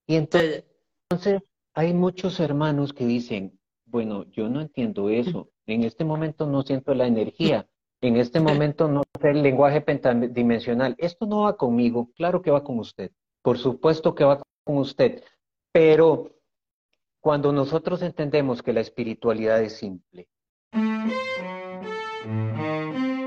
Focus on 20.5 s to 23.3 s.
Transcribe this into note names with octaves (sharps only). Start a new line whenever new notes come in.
A3
C5
F#3
A4
A2
D#3
C4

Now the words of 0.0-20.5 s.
y entonces, entonces hay muchos hermanos que dicen, bueno, yo no entiendo eso. En este momento no siento la energía. En este momento no sé el lenguaje pentadimensional. Esto no va conmigo. Claro que va con usted. Por supuesto que va con usted. Pero cuando nosotros entendemos que la espiritualidad es simple,